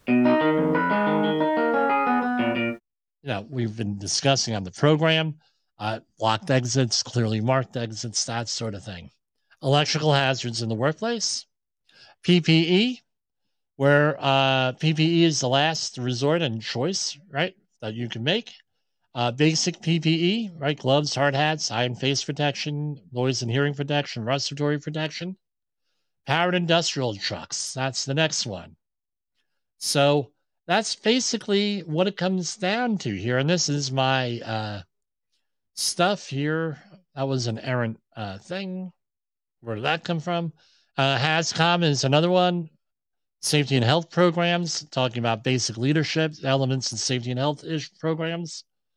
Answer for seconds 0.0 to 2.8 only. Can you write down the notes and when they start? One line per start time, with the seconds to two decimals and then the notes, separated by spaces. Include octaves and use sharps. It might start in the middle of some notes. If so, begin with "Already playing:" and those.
0.08 B2
0.25 D#4
0.41 D#3
0.58 F2
0.75 B4
0.91 G#3
1.07 D#3
1.24 D#3
1.40 D#4
1.57 A#3
1.74 C#4
1.89 G#4
2.07 B3
2.22 B3
2.39 A#2
2.56 A#2